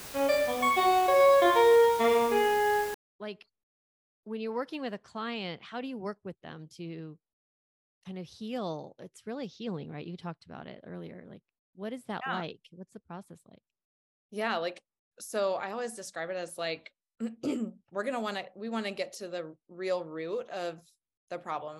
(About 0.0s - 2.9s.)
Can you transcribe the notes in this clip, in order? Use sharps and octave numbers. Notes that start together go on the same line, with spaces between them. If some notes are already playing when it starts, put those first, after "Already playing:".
C#4
D5
B3
C#6
F#4
C#5
F4
A#4
A#3
G#4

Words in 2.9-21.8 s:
like, when you're working with a client, how do you work with them to kind of heal? It's really healing, right? You talked about it earlier. Like, what is that yeah. like? What's the process like? Yeah. Like, so I always describe it as like, we're going to want to, we want to get to the real root of the problem.